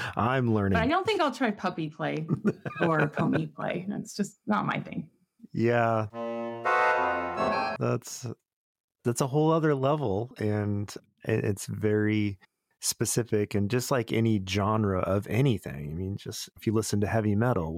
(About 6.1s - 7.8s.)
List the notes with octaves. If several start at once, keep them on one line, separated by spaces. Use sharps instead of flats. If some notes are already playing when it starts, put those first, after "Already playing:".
A#2
F#4 A4 B4 C5 D#5 F5
F2
E2 G#2 C3 A3 C#5 E6
G5 G#5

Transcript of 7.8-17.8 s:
that's that's a whole other level and it's very specific and just like any genre of anything. I mean, just if you listen to heavy metal,